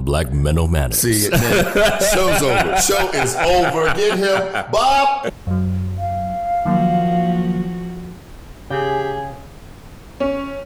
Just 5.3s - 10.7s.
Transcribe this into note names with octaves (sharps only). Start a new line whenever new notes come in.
F#2 F#3
F5
D#3 F3 F#3 A#3 F#4
C#3 G4 G#4 G#5
C#4